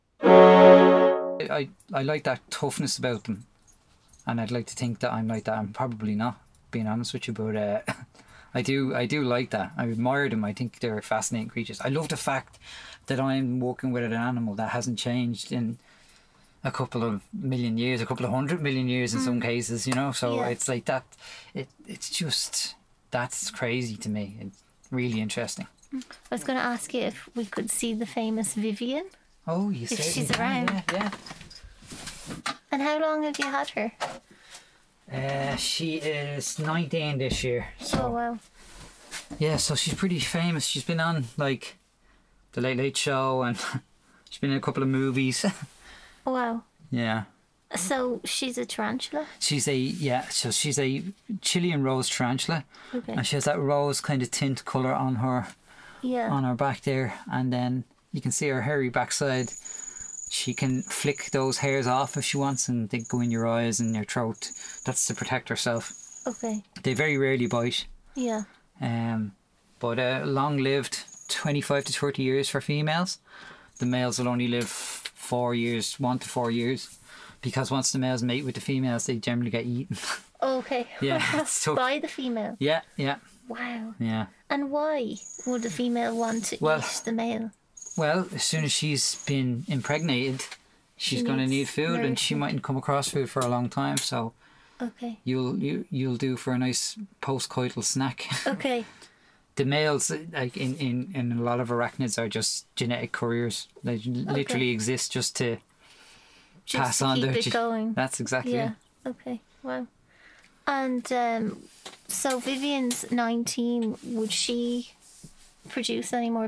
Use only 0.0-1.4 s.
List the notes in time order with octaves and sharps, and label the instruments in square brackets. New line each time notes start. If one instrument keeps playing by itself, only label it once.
[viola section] F#3 C#4 A4 C#5 D#5